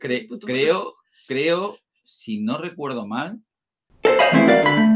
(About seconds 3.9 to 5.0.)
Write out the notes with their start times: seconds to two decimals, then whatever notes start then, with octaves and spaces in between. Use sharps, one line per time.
4.05 A4 A#4 C5
4.19 C5 C#5 D#5 F5 G#5 B5
4.32 E3 G#3 A3 C4 E4
4.47 F#4 A#4 D5 F5
4.63 D3 B5
4.77 A3